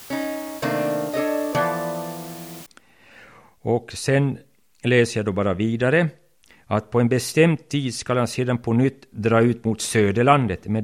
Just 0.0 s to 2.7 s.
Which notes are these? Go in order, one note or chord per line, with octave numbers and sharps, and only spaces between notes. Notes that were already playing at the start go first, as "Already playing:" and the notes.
C#4 D#4
C3 D#3 A3 A#3 C4 D4
D4 A4 C#5 D#5
E3 F3 B3 A4 D5